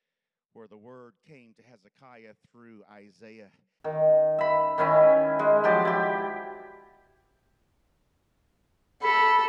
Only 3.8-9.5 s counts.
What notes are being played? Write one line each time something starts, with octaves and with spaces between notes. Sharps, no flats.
D#3
E5 B5
D#3 C#4 E4 G#5
G#3
F3 F#3 G4 D5
E4 G4
A4 B5